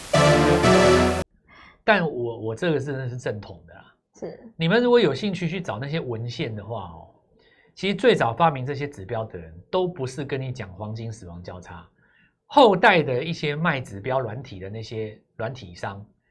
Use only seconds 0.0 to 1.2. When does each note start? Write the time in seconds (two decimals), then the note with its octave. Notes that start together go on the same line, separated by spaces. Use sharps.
0.13 D#2 D3 F3 D5 E5
0.63 E2 B2 F#3 D5 E5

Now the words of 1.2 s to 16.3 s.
但我我这个真的是正统的啦。是，你们如果有兴趣去找那些文献的话哦，其实最早发明这些指标的人都不是跟你讲黄金死亡交叉，后代的一些卖指标软体的那些软体商，